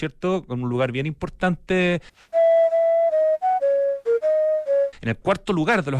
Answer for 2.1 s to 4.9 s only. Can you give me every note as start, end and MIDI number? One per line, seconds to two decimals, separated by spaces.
2.34 2.69 76
2.71 3.09 76
3.11 3.35 75
3.42 3.57 78
3.61 3.92 73
4.06 4.16 70
4.22 4.56 75
4.67 4.83 73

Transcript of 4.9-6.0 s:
en el cuarto lugar de los